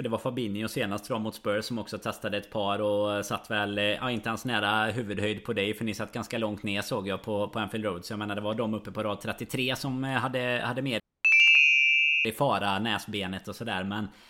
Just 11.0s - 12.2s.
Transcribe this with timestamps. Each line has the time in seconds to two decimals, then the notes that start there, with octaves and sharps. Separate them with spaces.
11.25 E7
11.32 D7
11.40 F7
11.48 E7
11.55 D#7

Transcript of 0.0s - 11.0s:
För det var Fabinho senast tror jag mot Spurs som också testade ett par och satt väl... Eh, ja inte ens nära huvudhöjd på dig för ni satt ganska långt ner såg jag på, på Anfield Road. Så jag menar det var de uppe på rad 33 som eh, hade, hade mer